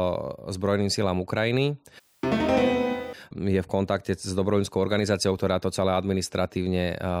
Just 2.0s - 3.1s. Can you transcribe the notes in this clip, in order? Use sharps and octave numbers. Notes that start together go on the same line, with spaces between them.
C3
A3
D#4
C4
B3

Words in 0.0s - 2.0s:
zbrojným silám Ukrajiny.